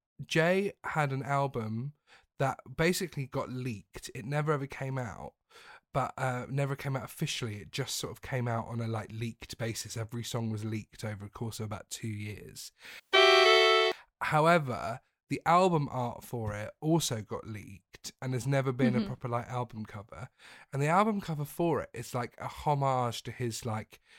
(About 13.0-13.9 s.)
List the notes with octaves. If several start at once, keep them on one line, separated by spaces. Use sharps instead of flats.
F#4 G4 E5
A4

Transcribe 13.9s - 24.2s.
However, the album art for it also got leaked and has never been a Mhm. proper like album cover. And the album cover for it is like a homage to his like